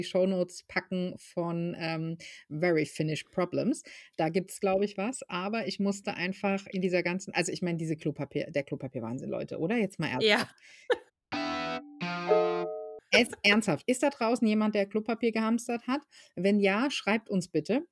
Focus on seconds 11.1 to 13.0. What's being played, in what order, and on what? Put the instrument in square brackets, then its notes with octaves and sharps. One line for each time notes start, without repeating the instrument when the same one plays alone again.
[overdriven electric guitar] B3 E5 [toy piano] D4 G5
[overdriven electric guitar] F3
[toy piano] A4 D#5 F#5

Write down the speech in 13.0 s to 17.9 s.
Es, ernsthaft, ist da draußen jemand, der Klopapier gehamstert hat? Wenn ja, schreibt uns bitte.